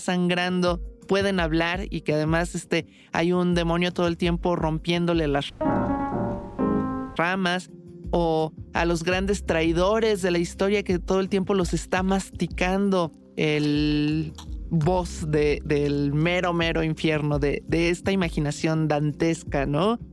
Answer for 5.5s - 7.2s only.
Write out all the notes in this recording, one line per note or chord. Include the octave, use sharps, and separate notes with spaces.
D#4
C2 A#2 F#3 C#4
C4
C#4
C#4
C2 A#2 F#3
F#2 D#3 G#3 C4